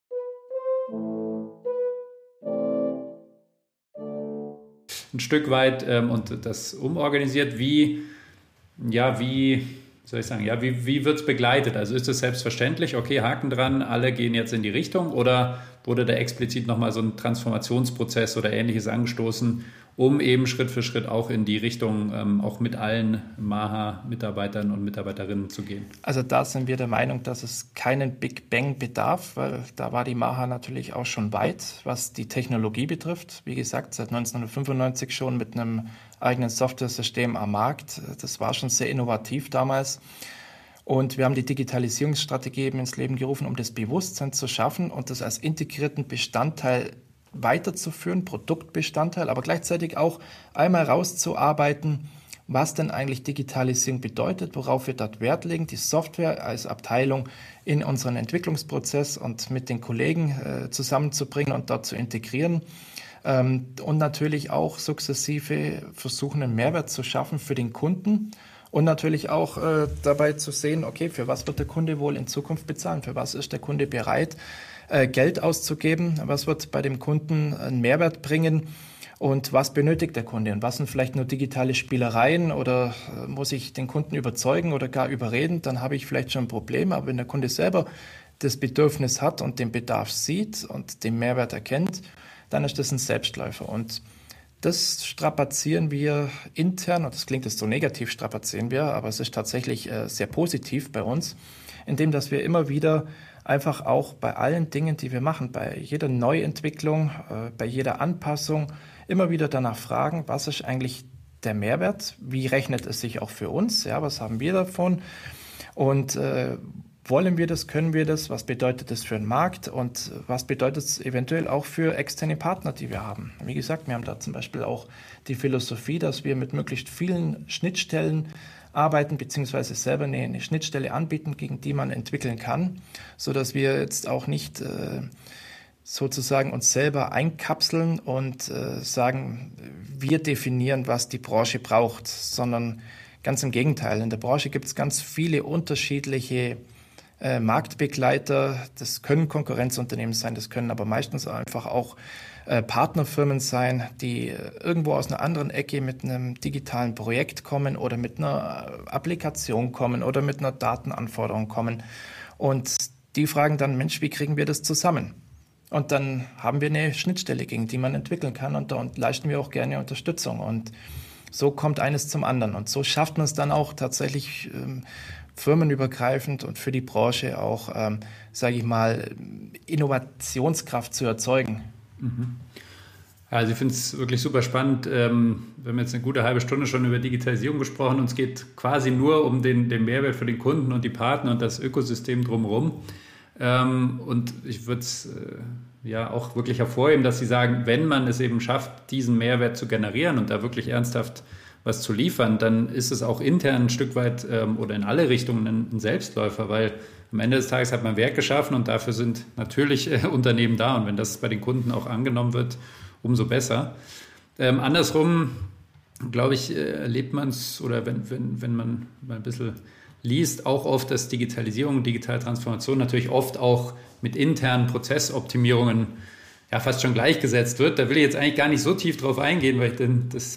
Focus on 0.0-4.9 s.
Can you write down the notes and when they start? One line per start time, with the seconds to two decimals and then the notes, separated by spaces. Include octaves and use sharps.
0.13 B4
0.52 C5
0.90 A2 E3 A3
1.66 B4
2.43 C3 E3 A3 C4 D5
3.96 D2 D3 A3 D5